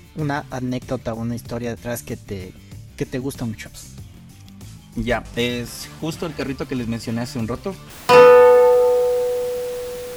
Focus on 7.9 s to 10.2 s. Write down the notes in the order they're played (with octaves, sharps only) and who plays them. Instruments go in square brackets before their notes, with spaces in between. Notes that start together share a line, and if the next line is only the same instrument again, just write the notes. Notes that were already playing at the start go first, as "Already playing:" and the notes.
[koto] B3 A4